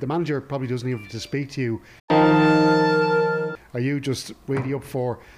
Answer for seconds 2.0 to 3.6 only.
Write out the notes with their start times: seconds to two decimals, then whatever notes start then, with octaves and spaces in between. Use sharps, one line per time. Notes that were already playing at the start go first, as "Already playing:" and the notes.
2.10 D#3 F3 D#4 A#4 A5